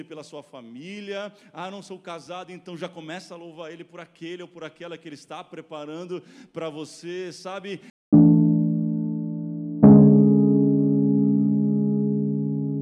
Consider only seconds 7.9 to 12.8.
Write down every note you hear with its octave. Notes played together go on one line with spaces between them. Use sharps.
E3 A3 D4
D3 G#3 C#4 G#4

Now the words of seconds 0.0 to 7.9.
pela sua família. Ah, não sou casado, então já começa a louvar Ele por aquele ou por aquela que Ele está preparando para você. Sabe,